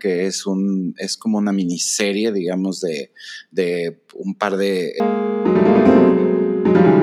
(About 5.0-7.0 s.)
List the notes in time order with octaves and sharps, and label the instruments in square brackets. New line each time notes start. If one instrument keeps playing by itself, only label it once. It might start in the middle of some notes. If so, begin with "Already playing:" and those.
Already playing: [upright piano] G#3 A#3
F#3 G#3
G3 A3
G#3 A#3
A3 B3
A#3 C4
F#3 G#3
F#3 G#3
F3 G3
D3 E3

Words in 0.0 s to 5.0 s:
que es un, es como una miniserie, digamos, de, de un par de